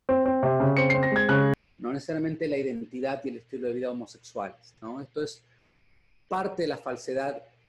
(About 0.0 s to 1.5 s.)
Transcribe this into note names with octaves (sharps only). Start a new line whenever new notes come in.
C4
C4
C3
C#3
C4 C#7
C4 C7
A#6
G#3 G#6
C#3 F#6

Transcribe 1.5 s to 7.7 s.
no necesariamente la identidad y el estilo de vida homosexuales, ¿no? Esto es parte de la falsedad,